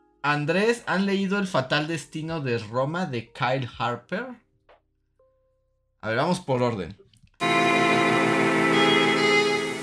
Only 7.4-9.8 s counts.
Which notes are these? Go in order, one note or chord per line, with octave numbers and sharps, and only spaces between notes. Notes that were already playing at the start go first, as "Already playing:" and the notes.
Already playing: C3 E3 A3 F4
G#4
G#4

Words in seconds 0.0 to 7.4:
Andrés, ¿han leído El Fatal Destino de Roma de Kyle Harper? A ver, vamos por orden.